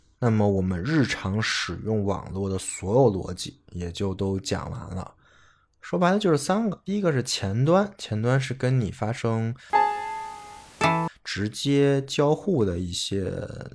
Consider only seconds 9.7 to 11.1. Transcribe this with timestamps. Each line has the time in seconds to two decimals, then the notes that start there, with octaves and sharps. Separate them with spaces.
9.73 G#4 A5
10.81 E3 A4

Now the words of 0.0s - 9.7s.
那么我们日常使用网络的所有逻辑也就都讲完了。说白了就是三个：第一个是前端，前端是跟你发生